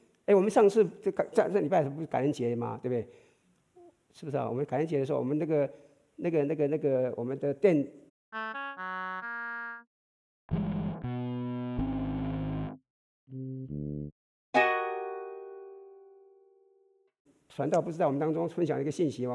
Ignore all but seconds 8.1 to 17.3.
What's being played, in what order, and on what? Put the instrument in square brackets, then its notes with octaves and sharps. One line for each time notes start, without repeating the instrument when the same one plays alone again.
[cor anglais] A3
C#4
F#3
A#3
[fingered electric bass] G1 E3 G3 G#3
B2
G#1 D#3 C4 C#4
[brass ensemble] C3
D2
[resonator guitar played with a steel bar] F#4 G4 A#4 D#5 F#5 G#5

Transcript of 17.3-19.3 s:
传道不是在我们当中分享一个信息吗？